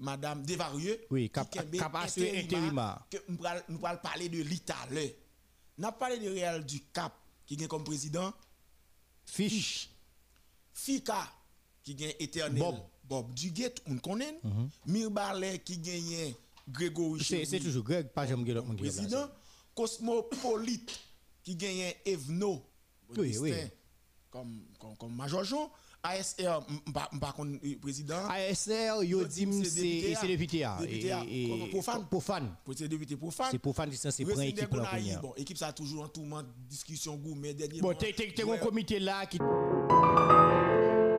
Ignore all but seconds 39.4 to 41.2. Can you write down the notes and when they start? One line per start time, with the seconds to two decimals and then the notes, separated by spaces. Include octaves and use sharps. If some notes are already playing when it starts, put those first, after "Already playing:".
Already playing: E2 C#3 A#3
39.50 F3
39.71 C#3
39.90 E2 B5
40.03 D6
40.10 E2
40.17 D6
40.29 E2 D#6
40.50 F3
40.69 A3
40.89 A3